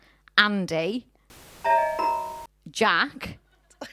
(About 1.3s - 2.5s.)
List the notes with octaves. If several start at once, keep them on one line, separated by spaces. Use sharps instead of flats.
C#5 E5 A5 A#5
D#5 G#5
F#4 A#4 A#5 B5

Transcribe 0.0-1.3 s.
Andy,